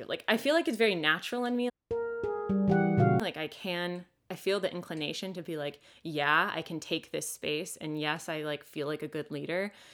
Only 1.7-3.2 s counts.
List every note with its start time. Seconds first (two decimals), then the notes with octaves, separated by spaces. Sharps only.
1.91 A#4
2.24 G#4
2.49 G3
2.68 E3 G4 F#5
2.97 A#2 C#3 F#4 F5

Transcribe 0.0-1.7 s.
Like I feel like it's very natural in me.